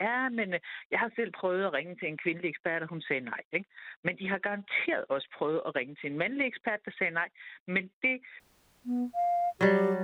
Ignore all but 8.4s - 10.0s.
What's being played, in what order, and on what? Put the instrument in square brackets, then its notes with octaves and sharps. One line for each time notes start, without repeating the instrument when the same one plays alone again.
[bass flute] B3
F5
[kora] F#3 G3 [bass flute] G4